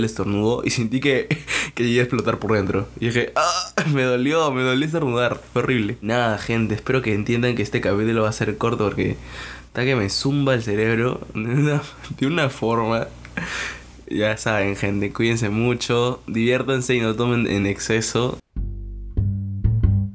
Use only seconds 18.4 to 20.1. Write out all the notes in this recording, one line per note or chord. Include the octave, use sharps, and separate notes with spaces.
G1
G2
A2
G2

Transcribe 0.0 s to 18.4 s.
estornudo y sentí que, que llegué a explotar por dentro. Y dije, ¡ah! Me dolió, me dolió estornudar. Fue horrible. Nada, gente, espero que entiendan que este capítulo va a ser corto porque está que me zumba el cerebro de una, forma. Ya saben, gente, cuídense mucho, diviértanse y no tomen en exceso